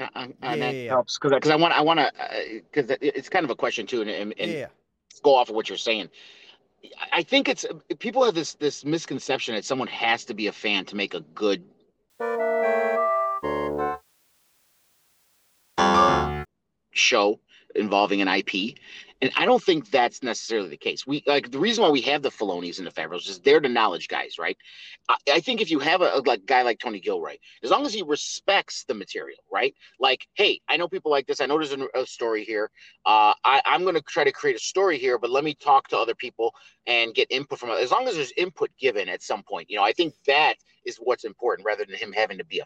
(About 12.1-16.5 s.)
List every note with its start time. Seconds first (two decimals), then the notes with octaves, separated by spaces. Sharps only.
12.20 A#3 A#4 B4 D5
12.39 D4 E5
12.62 A3 C#5 G5
12.96 G4
13.43 D2 C#5 A#5 C6
13.78 A4 C5 F#5
15.78 F2 G3
15.94 C#5 D6
16.08 D2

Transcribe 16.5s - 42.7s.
show involving an IP, and I don't think that's necessarily the case. We like the reason why we have the Filonis and the Favreaus is they're the knowledge guys, right? I, I think if you have a, a like guy like Tony Gilroy, as long as he respects the material, right? Like, hey, I know people like this. I know there's a, a story here. Uh, I, I'm going to try to create a story here, but let me talk to other people and get input from as long as there's input given at some point. You know, I think that is what's important rather than him having to be a